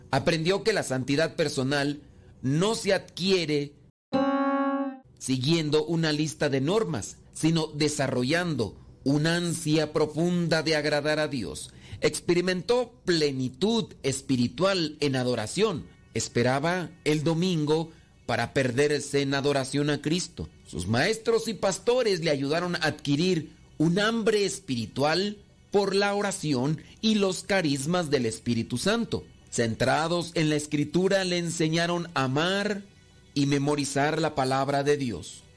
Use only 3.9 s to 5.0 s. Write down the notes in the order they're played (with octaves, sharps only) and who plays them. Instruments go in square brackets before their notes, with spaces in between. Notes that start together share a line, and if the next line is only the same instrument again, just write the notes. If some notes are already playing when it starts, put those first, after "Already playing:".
[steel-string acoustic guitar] C4 [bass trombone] C#4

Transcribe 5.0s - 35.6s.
siguiendo una lista de normas, sino desarrollando una ansia profunda de agradar a Dios. Experimentó plenitud espiritual en adoración. Esperaba el domingo para perderse en adoración a Cristo. Sus maestros y pastores le ayudaron a adquirir un hambre espiritual por la oración y los carismas del Espíritu Santo. Centrados en la escritura le enseñaron a amar y memorizar la palabra de Dios.